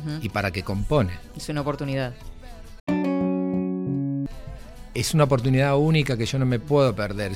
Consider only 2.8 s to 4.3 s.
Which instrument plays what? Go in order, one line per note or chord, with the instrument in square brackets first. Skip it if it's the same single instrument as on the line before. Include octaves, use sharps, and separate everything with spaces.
[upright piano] F#3 [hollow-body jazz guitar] D4
[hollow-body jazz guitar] C#4
[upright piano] F#3
F#3
C#3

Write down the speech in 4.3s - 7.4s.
Es una oportunidad única que yo no me puedo perder.